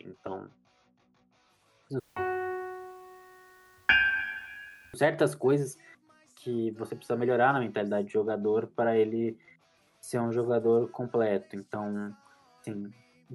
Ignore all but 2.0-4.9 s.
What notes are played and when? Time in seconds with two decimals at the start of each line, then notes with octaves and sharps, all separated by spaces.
2.16 F#4
3.89 G6 G#6 D7 D#7 F7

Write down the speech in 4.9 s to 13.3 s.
certas coisas que você precisa melhorar na mentalidade de jogador para ele ser um jogador completo. Então, assim,